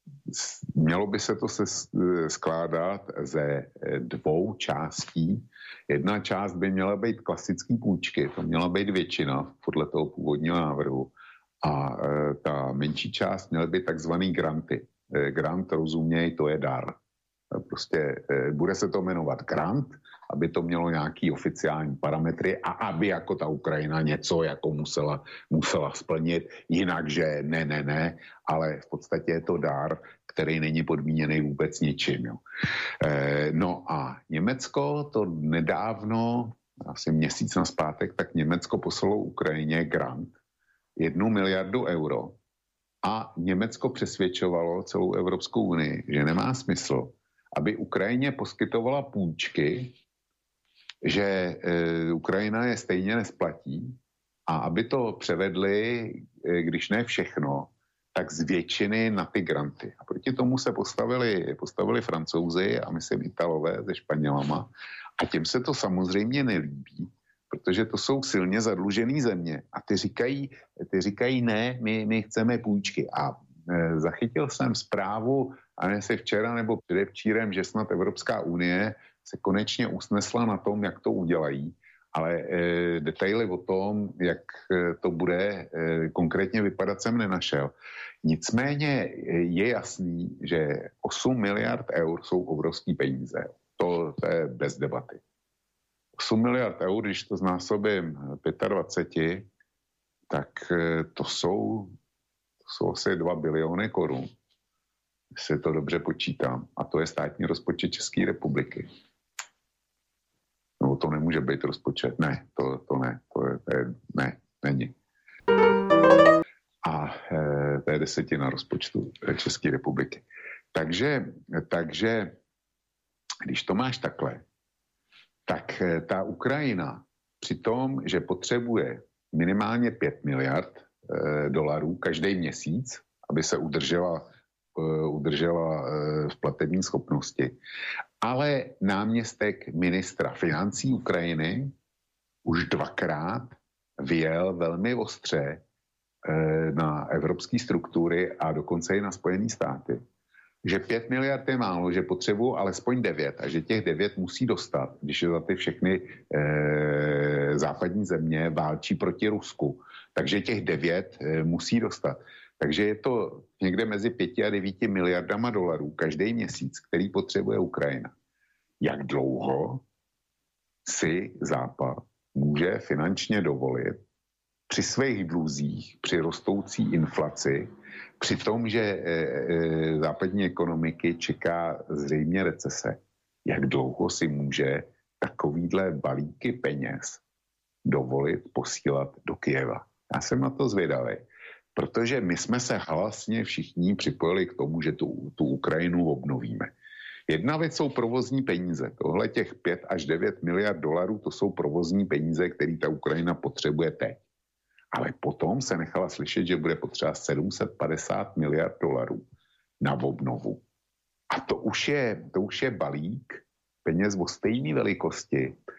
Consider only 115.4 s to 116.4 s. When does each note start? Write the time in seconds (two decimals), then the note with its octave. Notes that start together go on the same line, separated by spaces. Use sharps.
115.48 G3 A#4
115.58 A4
115.63 A#4
115.69 G3
115.90 E3 D5
116.03 C5
116.10 E3 C#5
116.18 D5
116.26 D#5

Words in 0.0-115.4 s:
mělo by se to se skládat ze dvou částí. Jedna část by měla být klasický půjčky, to měla být většina podle toho původního návrhu. A e, ta menší část měla být takzvaný granty. Grant, rozuměj, to je dar. Prostě bude se to jmenovat grant aby to mělo nějaký oficiální parametry a aby jako ta Ukrajina něco jako musela, musela splnit, jinak, že ne, ne, ne, ale v podstatě je to dár, který není podmíněný vůbec ničím. Jo. E, no a Německo to nedávno, asi měsíc na zpátek, tak Německo poslalo Ukrajině grant, jednu miliardu euro a Německo přesvědčovalo celou Evropskou unii, že nemá smysl, aby Ukrajině poskytovala půjčky že e, Ukrajina je stejně nesplatí a aby to převedli, e, když ne všechno, tak z většiny na ty granty. A proti tomu se postavili, postavili francouzi a myslím Italové se Španělama a těm se to samozřejmě nelíbí, protože to jsou silně zadlužené země a ty říkají, ty říkají ne, my, my chceme půjčky. A e, zachytil jsem zprávu, a ne se včera nebo předevčírem, že snad Evropská unie se konečně usnesla na tom, jak to udělají, ale e, detaily o tom, jak e, to bude e, konkrétně vypadat, jsem nenašel. Nicméně je jasný, že 8 miliard eur jsou obrovský peníze. To, to je bez debaty. 8 miliard eur, když to znásobím 25, tak e, to jsou, to jsou asi 2 biliony korun, se to dobře počítám. A to je státní rozpočet České republiky. Nemůže být rozpočet. Ne, to, to ne. To je, to je, ne, není.